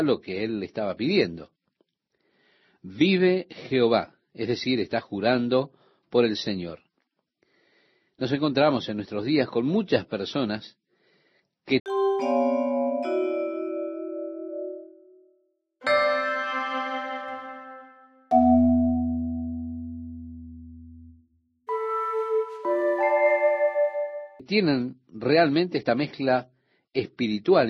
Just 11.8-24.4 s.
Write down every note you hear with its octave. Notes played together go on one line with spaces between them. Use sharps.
G4 G5 C6
B3 C4 C#5 D5 F5 G#5
E4 F#4 D5 D#5
C4 D5 E6 G6 A6 C7
E2 B3 E5 F#5
A4 B5
F4 D5 B5
G5 A5 C7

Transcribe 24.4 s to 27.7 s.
tienen realmente esta mezcla espiritual